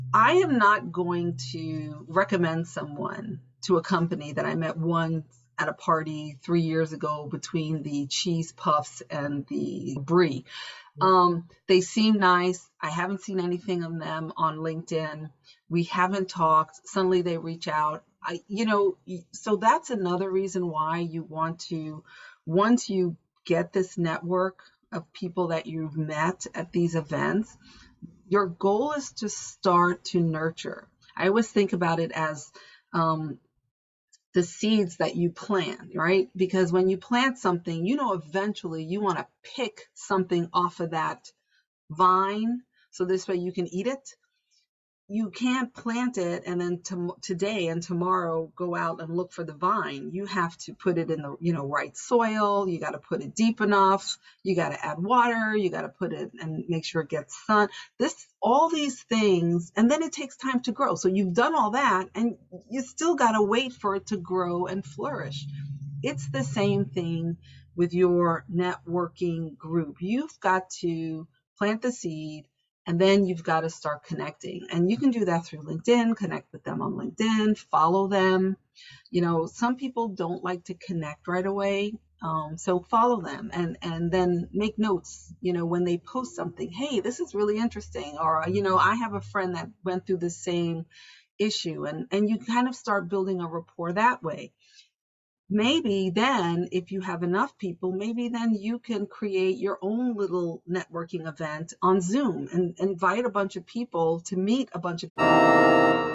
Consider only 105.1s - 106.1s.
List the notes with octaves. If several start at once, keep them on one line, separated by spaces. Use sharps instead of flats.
E2 C3 D#3 A#3 A#5 E6